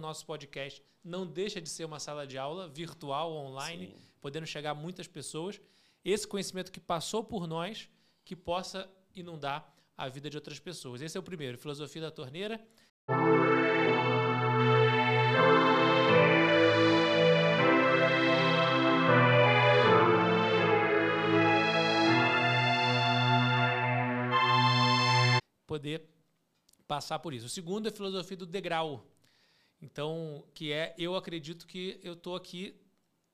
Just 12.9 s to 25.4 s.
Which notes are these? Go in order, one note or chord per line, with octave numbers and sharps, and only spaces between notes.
C3 E3 A4
B2
B2 A4
C3 E3 A4 C5
A4 C5
A2 E3 B4 D5
A2 E3
C3 E3 C5 E5
C3 E3
B2 B4 D5
G#4 B4
A2 F3 A4
A2 E3 G#4
A2 E3 E5 G#5
B2 F5 A5
B2
B2
B2 A5 C6
B2